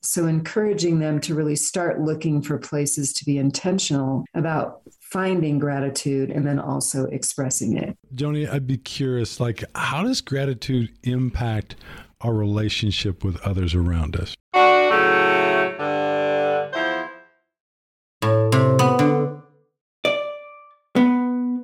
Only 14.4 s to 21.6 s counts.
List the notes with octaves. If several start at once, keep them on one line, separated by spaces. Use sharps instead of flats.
D2 D4 F#4
A2 C#3 F#3 A3
G2 D3
E2 F3 E4 C5
A2
C3
B3
D3
D5
B3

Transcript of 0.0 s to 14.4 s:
So, encouraging them to really start looking for places to be intentional about finding gratitude and then also expressing it. Joannie, I'd be curious like, how does gratitude impact our relationship with others around us?